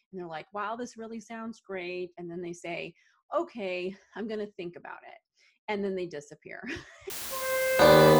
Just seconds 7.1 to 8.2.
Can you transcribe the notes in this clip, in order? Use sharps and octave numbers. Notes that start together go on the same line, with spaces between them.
C5
D#2 B3 D5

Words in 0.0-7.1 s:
they're like, wow, this really sounds great. And then they say, okay, I'm going to think about it. And then they disappear.